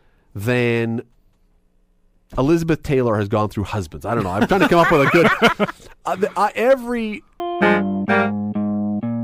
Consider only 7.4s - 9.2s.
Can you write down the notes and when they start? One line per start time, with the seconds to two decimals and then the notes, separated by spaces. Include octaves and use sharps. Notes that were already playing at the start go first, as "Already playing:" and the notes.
Already playing: F4
7.60 G2 F3 G#3
8.07 G#2 G3 A#3
8.55 G#2
9.03 A#2